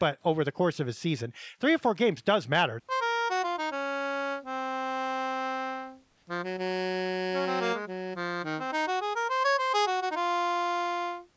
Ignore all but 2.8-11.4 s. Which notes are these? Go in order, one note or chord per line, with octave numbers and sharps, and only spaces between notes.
C5
A#4
F#4
F4
D#4
C#4
C4
F3
F#3
F#3
C#4
C4
A#3
G#3
F#3
F3
D#3
C4
D#4
F#4
G#4
A#4
C5
C#5
C5
G#4
F#4
F#4
D#4
F4